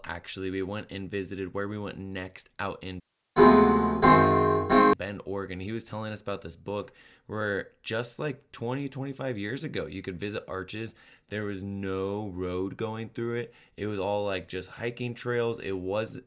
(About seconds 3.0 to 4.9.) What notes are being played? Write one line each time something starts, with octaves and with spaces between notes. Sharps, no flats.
D2 C3 F3 G#3 B3
F#2 D#3 G#3 C4 F4
D#3 G#3 C4 F4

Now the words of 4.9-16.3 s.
Bend, Oregon. He was telling us about this book where just like 20, 25 years ago, you could visit arches. There was no road going through it. It was all like just hiking trails. It was